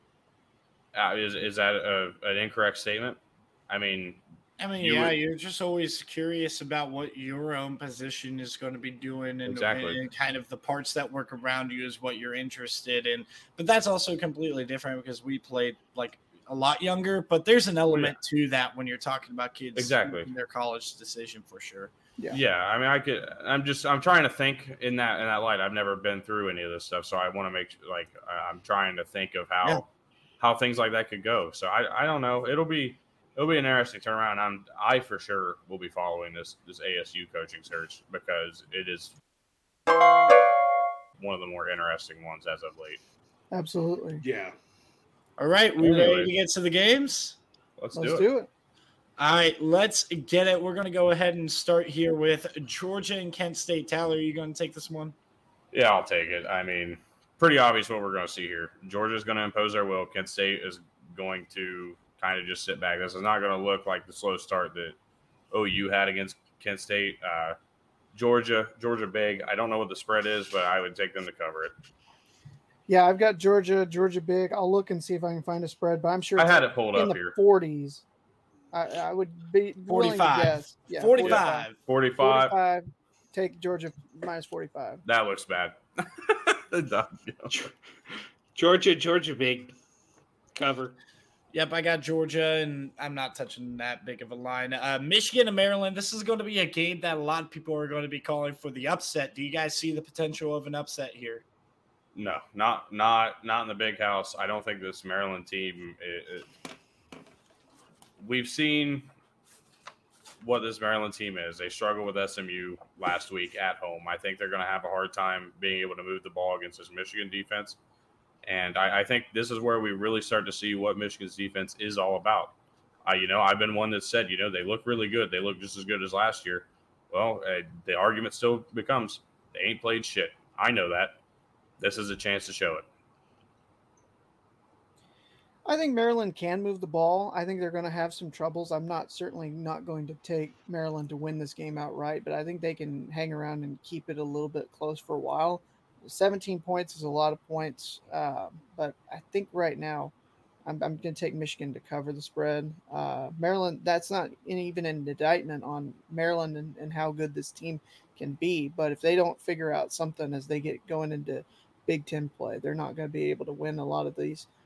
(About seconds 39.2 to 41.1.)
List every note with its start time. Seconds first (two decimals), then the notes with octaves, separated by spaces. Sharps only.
39.87 E3 C5 C6
40.01 F5 C#6 C7
40.30 B4 C#5 D5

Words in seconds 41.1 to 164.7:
one of the more interesting ones as of late. Absolutely. Yeah. All right, we ready to get to the games? Let's, Let's do it. do it. All right, let's get it. We're going to go ahead and start here with Georgia and Kent State. Tyler, are you going to take this one? Yeah, I'll take it. I mean, pretty obvious what we're going to see here. Georgia's going to impose their will. Kent State is going to kind of just sit back. This is not going to look like the slow start that OU had against Kent State. Uh, Georgia, Georgia big. I don't know what the spread is, but I would take them to cover it. Yeah, I've got Georgia, Georgia big. I'll look and see if I can find a spread, but I'm sure I had it pulled in up the here. 40s. I, I would be willing to 45. guess. Yeah, 45. 45. 45. Take Georgia minus 45. That looks bad. Georgia, Georgia big cover. Yep, I got Georgia, and I'm not touching that big of a line. Uh, Michigan and Maryland. This is going to be a game that a lot of people are going to be calling for the upset. Do you guys see the potential of an upset here? no, not not not in the big house. I don't think this Maryland team. It, it- we've seen what this Maryland team is. They struggled with SMU last week at home. I think they're going to have a hard time being able to move the ball against this Michigan defense. And I, I think this is where we really start to see what Michigan's defense is all about. Uh, you know, I've been one that said, you know, they look really good. They look just as good as last year. Well, uh, the argument still becomes they ain't played shit. I know that. This is a chance to show it. I think Maryland can move the ball. I think they're going to have some troubles. I'm not certainly not going to take Maryland to win this game outright, but I think they can hang around and keep it a little bit close for a while. 17 points is a lot of points, uh, but I think right now I'm, I'm going to take Michigan to cover the spread. Uh, Maryland, that's not even an indictment on Maryland and, and how good this team can be, but if they don't figure out something as they get going into Big Ten play, they're not going to be able to win a lot of these